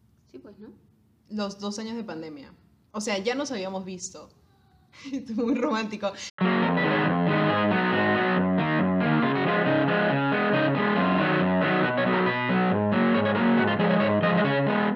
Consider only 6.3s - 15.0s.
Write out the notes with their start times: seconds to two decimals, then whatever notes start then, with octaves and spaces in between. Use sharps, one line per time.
6.41 F#3 A#3
6.62 F2 A#4
6.77 B4
6.83 D#3 G#3 B3
6.91 C#5
7.05 F2
7.27 D#3 G#3 B3
7.49 G#2 G#4
7.71 F#3 B3
7.92 G#2 F#4
8.14 F#3 B3
8.36 F#2
8.58 D#3 A#3
8.79 F#2
9.00 D#3 A#3
9.22 C#3 F4
9.35 F#4
9.44 F3 G#3 B3 F4
9.66 C#3 D#4
9.88 F3 G#3 B3
10.10 C#3
10.32 G#3 B3
10.53 C#3 D#4
10.75 G#3 B3
10.96 F#2 F4
11.18 D#3 F#3 B3
11.40 F#2
11.61 D#3 F#3 B3
11.83 B2 F#4
11.98 C#5
12.05 F#3 B3
12.13 A#4
12.26 B2 B4
12.49 F#3 B3
12.70 G#2
12.92 F#3 A#3
13.14 G#2 C#5
13.25 C#5
13.35 F#3 A#3 A#4
13.57 G#2 F#4
13.67 F4
13.79 F3 G#3 G#4
13.89 C#5
14.00 G#2 C#5
14.22 F3 D#5
14.27 G#3
14.37 D#5
14.44 C#3 C#5
14.66 G#3 B3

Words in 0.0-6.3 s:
Sí, pues, ¿no? Los dos años de pandemia. O sea, ya nos habíamos visto. Esto es muy romántico.